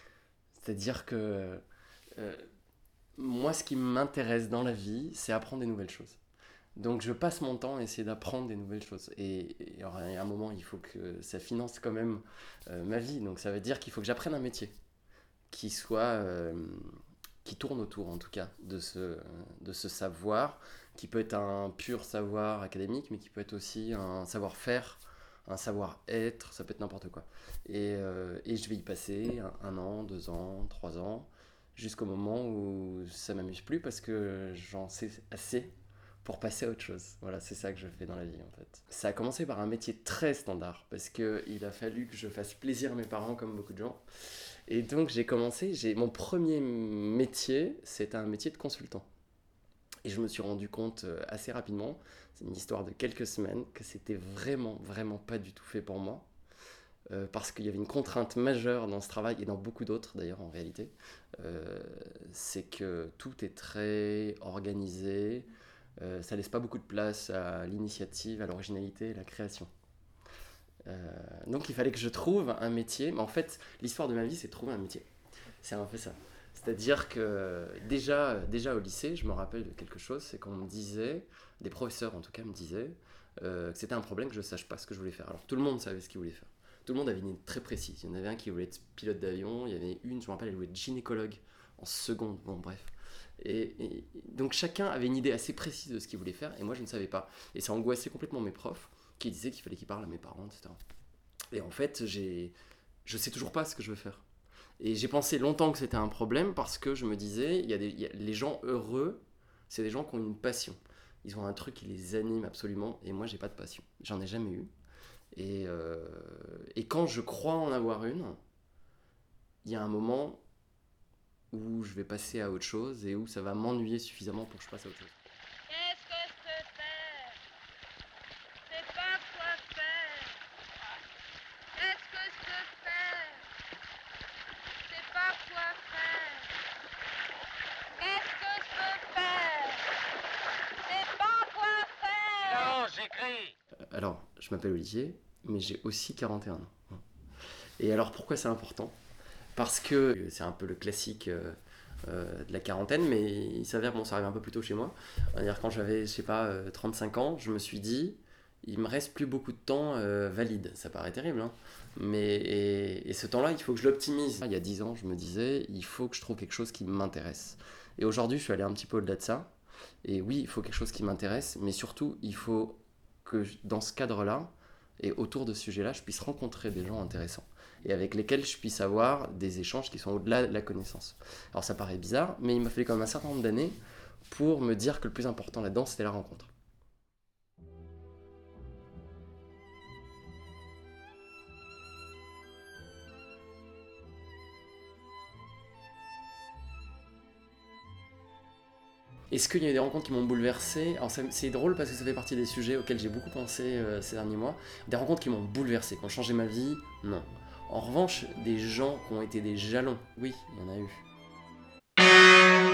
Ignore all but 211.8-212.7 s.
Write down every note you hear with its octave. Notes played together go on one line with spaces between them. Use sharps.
F#3 B3 D#4 D#5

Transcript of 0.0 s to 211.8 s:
C'est-à-dire que euh, moi, ce qui m'intéresse dans la vie, c'est apprendre des nouvelles choses. Donc je passe mon temps à essayer d'apprendre des nouvelles choses. Et, a un moment, il faut que ça finance quand même euh, ma vie. Donc ça veut dire qu'il faut que j'apprenne un métier qui soit... euh, qui tourne autour en tout cas de ce, de ce savoir, qui peut être un pur savoir académique, mais qui peut être aussi un savoir-faire, un savoir-être, ça peut être n'importe quoi. Et, euh, et je vais y passer un an, deux ans, trois ans, jusqu'au moment où ça m'amuse plus parce que j'en sais assez pour passer à autre chose. Voilà, c'est ça que je fais dans la vie en fait. Ça a commencé par un métier très standard parce que il a fallu que je fasse plaisir à mes parents comme beaucoup de gens. Et donc j'ai commencé, j'ai mon premier métier, c'était un métier de consultant. Et je me suis rendu compte euh, assez rapidement, c'est une histoire de quelques semaines, que c'était vraiment, vraiment pas du tout fait pour moi. Euh, parce qu'il y avait une contrainte majeure dans ce travail et dans beaucoup d'autres d'ailleurs en réalité. Euh, c'est que tout est très organisé, euh, ça laisse pas beaucoup de place à l'initiative, à l'originalité à la création. Euh, donc il fallait que je trouve un métier. Mais en fait, l'histoire de ma vie, c'est trouver un métier. C'est un peu ça. C'est-à-dire que déjà, déjà au lycée, je me rappelle de quelque chose, c'est qu'on me disait, des professeurs en tout cas me disaient, que c'était un problème que je ne sache pas ce que je voulais faire. Alors tout le monde savait ce qu'il voulait faire. Tout le monde avait une idée très précise. Il y en avait un qui voulait être pilote d'avion, il y avait une, je me rappelle, elle voulait être gynécologue en seconde, bon bref. Et, donc chacun avait une idée assez précise de ce qu'il voulait faire, et moi je ne savais pas. Et ça angoissait complètement mes profs, qui disaient qu'il fallait qu'ils parlent à mes parents, etc. Et en fait, j'ai, je sais toujours pas ce que je veux faire. Et j'ai pensé longtemps que c'était un problème parce que je me disais, il y a des, les gens heureux, c'est des gens qui ont une passion. Ils ont un truc qui les anime absolument, et moi j'ai pas de passion. J'en ai jamais eu. Et, euh, et quand je crois en avoir une, il y a un moment où je vais passer à autre chose et où ça va m'ennuyer suffisamment pour que je passe à autre chose. Qu'est-ce que je peux faire? C'est pas quoi faire. Qu'est-ce que je peux faire? C'est pas quoi faire. Qu'est-ce que je peux faire? C'est pas quoi faire. Non, j'écris Alors, je m'appelle Olivier, mais j'ai aussi 41 ans. Et alors, pourquoi c'est important? Parce que c'est un peu le classique euh, euh, de la quarantaine, mais il s'avère, bon, ça arrive un peu plus tôt chez moi. C'est-à-dire, quand j'avais, je sais pas, euh, 35 ans, je me suis dit, il me reste plus beaucoup de temps euh, valide. Ça paraît terrible, hein mais et, ce temps-là, il faut que je l'optimise. Il y a 10 ans, je me disais, il faut que je trouve quelque chose qui m'intéresse. Et aujourd'hui, je suis allé un petit peu au-delà de ça. Et oui, il faut quelque chose qui m'intéresse, mais surtout, il faut que dans ce cadre-là, et autour de ce sujet-là, je puisse rencontrer des gens intéressants et avec lesquels je puisse avoir des échanges qui sont au-delà de la connaissance. Alors ça paraît bizarre, mais il m'a fallu quand même un certain nombre d'années pour me dire que le plus important là-dedans, c'était la rencontre. Est-ce qu'il y a eu des rencontres qui m'ont bouleversé? Alors c'est drôle parce que ça fait partie des sujets auxquels j'ai beaucoup pensé euh, ces derniers mois. Des rencontres qui m'ont bouleversé, qui ont changé ma vie, non. En revanche, des gens qui ont été des jalons, oui, il y en a eu.